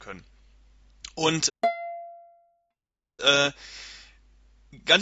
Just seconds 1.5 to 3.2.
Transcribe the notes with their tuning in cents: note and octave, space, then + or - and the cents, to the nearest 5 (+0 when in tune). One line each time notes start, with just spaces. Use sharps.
F5 -30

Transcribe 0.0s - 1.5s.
können. Und